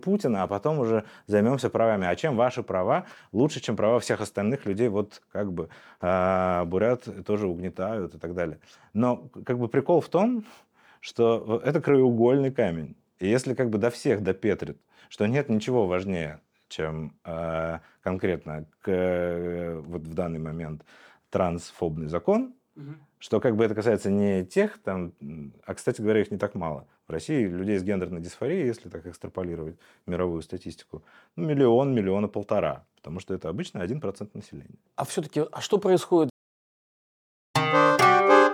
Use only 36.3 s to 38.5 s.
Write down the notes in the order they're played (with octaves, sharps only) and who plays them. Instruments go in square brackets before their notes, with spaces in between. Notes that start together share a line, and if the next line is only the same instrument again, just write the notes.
[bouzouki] D#3
[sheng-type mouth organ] D4 C5
[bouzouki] G3 G#3 [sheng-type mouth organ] F#4 G4
[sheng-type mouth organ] D4 G#4 C5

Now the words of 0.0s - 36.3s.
Путина, а потом уже займемся правами. А чем ваши права лучше, чем права всех остальных людей? Вот как бы э, бурят тоже угнетают и так далее. Но как бы прикол в том, что это краеугольный камень. И если как бы до всех допетрит, что нет ничего важнее чем э, конкретно к, э, вот в данный момент трансфобный закон, что как бы это касается не тех, там, а, кстати говоря, их не так мало. В России людей с гендерной дисфорией, если так экстраполировать мировую статистику, ну, миллион, миллиона полтора. Потому что это обычно 1% населения. А все-таки, а что происходит